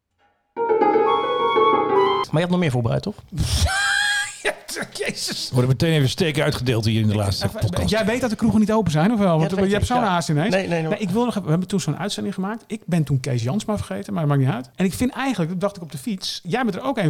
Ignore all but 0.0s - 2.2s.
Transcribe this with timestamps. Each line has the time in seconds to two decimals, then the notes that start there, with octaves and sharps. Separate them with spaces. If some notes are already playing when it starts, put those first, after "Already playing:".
0.57 A#4
0.69 A4
0.81 G#4
0.93 A4
1.06 A#4 C#6
1.23 B4
1.39 A#4
1.56 A4
1.73 G#4
1.89 G4
1.95 B5
2.06 C6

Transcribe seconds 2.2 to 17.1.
Maar je hebt nog meer voorbereid, toch? Jezus. Worden meteen even steken uitgedeeld hier in de laatste podcast. Jij weet dat de kroegen niet open zijn, of wel? Want je hebt zo'n ja. haast ineens. Nee, nee, nee. ik wil nog even, we hebben toen zo'n uitzending gemaakt. Ik ben toen Kees Jansma vergeten, maar dat maakt niet uit. En ik vind eigenlijk, dat dacht ik op de fiets, jij bent er ook een